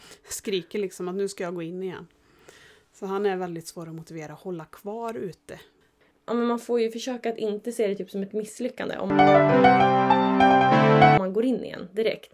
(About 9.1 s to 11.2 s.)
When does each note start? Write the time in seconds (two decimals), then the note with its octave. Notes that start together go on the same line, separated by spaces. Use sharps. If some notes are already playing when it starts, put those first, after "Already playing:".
Already playing: D3 G3 D4
9.19 F#5
9.27 D5
9.34 E5
9.49 C3 G3 C4 B4
9.64 F#5
9.80 G5
10.10 A5
10.40 G5
10.50 G5
10.61 G5
10.71 D3 A3 C4 E4
11.02 F#5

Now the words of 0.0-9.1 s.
skriker liksom att nu ska jag gå in igen. Så han är väldigt svår att motivera att hålla kvar ute. Ja, men man får ju försöka att inte se det typ som ett misslyckande om